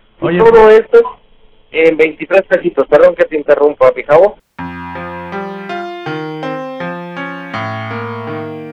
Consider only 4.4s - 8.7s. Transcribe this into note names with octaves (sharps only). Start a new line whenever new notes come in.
F2
F3
G3
F4
D#3
C4
F3
C#4
A2
A#3
D#3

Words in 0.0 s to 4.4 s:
Y todo esto en 23 pesitos, perdón que te interrumpa, mi cabo.